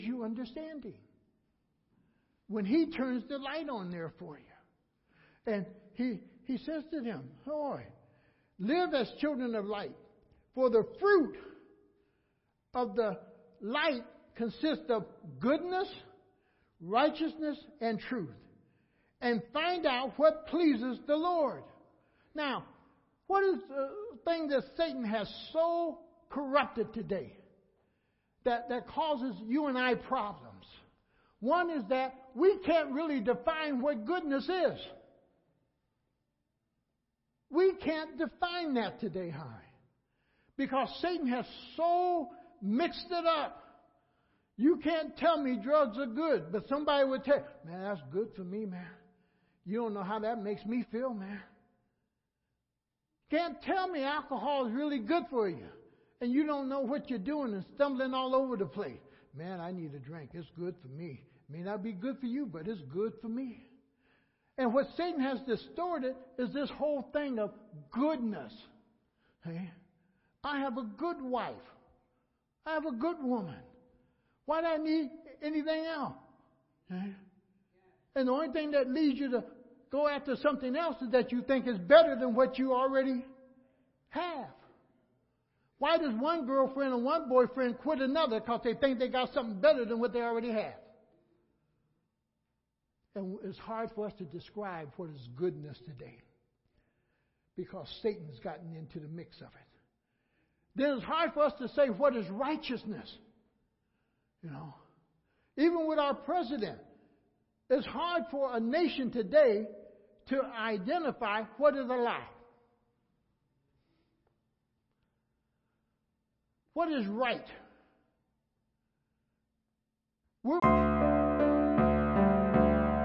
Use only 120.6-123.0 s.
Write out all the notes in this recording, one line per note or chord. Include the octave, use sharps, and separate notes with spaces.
D2 C6
D4
D4
D2
G3
D2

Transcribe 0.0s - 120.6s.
you understanding. When He turns the light on there for you. And He he says to them, Boy, Live as children of light. For the fruit of the light consists of goodness, righteousness, and truth. And find out what pleases the Lord. Now, what is the thing that Satan has so corrupted today that, that causes you and I problems? One is that we can't really define what goodness is. We can't define that today, High. Because Satan has so mixed it up. You can't tell me drugs are good, but somebody would tell, man, that's good for me, man. You don't know how that makes me feel, man. Can't tell me alcohol is really good for you. And you don't know what you're doing and stumbling all over the place. Man, I need a drink. It's good for me. It may not be good for you, but it's good for me. And what Satan has distorted is this whole thing of goodness. Hey? I have a good wife. I have a good woman. Why do I need anything else? Hey? And the only thing that leads you to go after something else is that you think is better than what you already have. Why does one girlfriend and one boyfriend quit another because they think they got something better than what they already have? And it's hard for us to describe what is goodness today because Satan's gotten into the mix of it. Then it's hard for us to say what is righteousness. You know, even with our president, it's hard for a nation today to identify what is a lie. What is right? We're